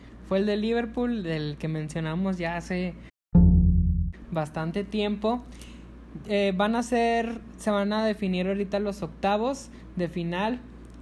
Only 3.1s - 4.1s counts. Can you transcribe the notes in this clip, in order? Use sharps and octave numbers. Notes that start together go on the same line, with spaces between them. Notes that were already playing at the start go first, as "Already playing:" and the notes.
F1 D#2 F3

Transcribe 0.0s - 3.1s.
Fue el de Liverpool, del que mencionamos ya hace